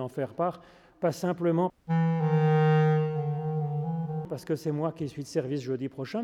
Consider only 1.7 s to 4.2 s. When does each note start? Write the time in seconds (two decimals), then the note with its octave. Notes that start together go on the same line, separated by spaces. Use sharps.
1.89 E3
2.21 D#3
3.14 D3
3.38 D#3
3.61 D3
3.84 E3
4.08 D#3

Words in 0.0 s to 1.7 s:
en faire part, pas simplement